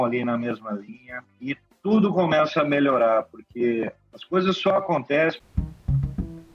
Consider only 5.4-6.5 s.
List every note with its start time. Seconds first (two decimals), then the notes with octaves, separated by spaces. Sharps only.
5.57 D#3
5.88 C#3
6.03 D#3
6.18 E3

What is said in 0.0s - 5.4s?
ali na mesma linha, e tudo começa a melhorar, porque as coisas só acontecem